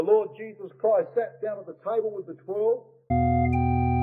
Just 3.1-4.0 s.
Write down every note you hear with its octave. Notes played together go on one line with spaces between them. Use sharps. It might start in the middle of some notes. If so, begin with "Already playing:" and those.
Already playing: E2 B2 B3 F5
G5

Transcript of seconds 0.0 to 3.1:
Lord Jesus Christ sat down at the table with the twelve,